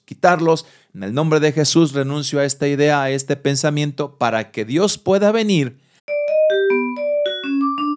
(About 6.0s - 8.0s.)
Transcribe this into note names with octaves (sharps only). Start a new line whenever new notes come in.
D5
D#5
G4
B3
D5
F#4
C#4
D6
D4